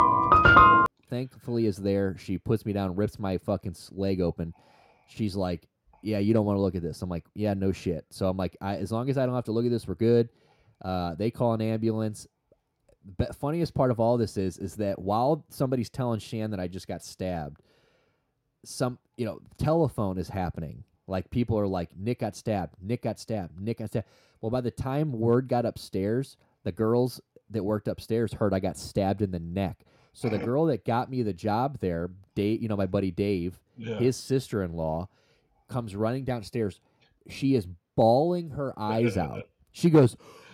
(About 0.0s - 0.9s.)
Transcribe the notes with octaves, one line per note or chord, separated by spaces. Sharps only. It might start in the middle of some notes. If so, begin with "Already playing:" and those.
Already playing: B5 C6 D6
D#6
F6
C6 D#6